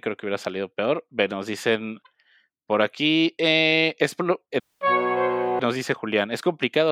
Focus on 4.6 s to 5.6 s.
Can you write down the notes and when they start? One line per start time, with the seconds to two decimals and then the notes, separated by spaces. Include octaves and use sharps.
4.83 B2 F#3 C#5
5.15 C5